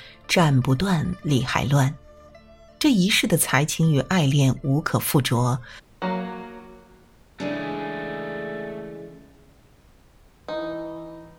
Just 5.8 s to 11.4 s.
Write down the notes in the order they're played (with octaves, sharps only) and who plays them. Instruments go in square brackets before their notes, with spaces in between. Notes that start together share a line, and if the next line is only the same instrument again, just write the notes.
[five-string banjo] F#3 A#3
[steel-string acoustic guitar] C#3 E3 G#3 [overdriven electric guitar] A3 G#4 [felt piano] D4
[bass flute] E3 [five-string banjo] D#4